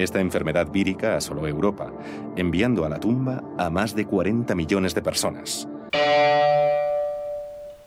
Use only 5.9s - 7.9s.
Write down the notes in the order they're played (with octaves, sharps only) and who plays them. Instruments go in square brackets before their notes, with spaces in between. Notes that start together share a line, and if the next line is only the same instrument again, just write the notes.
[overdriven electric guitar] D5 F#5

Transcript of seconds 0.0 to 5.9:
Esta enfermedad vírica asoló Europa, enviando a la tumba a más de 40 millones de personas,